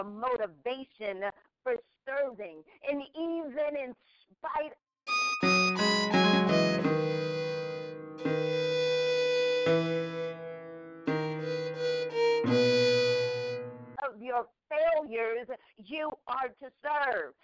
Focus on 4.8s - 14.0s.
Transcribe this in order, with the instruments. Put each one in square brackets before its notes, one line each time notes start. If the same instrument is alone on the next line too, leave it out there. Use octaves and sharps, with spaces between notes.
[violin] D#6
[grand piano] F#3 [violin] D#6
[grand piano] G#3 [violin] B5
[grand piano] F#3 [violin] G#5
[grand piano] G#3
F#3
[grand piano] E3 [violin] D#5
[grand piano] D#3 [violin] B4
[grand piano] D#3 [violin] B4
[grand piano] E3
[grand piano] D#3 [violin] A#4
[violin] B4
B4
A#4
[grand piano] A#2
[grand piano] B2 [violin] B4